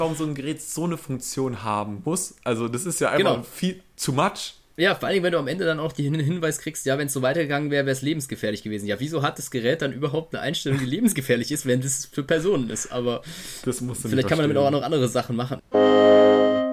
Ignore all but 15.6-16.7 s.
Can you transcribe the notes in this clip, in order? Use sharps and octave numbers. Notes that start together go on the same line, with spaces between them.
G#2 C4 D#5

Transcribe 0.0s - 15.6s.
warum so ein Gerät so eine Funktion haben muss. Also, das ist ja einfach genau. viel zu much. Ja, vor allem, wenn du am Ende dann auch den Hinweis kriegst, ja, wenn es so weitergegangen wäre, wäre es lebensgefährlich gewesen. Ja, wieso hat das Gerät dann überhaupt eine Einstellung, die lebensgefährlich ist, wenn das für Personen ist? Aber vielleicht kann man damit auch noch andere Sachen machen.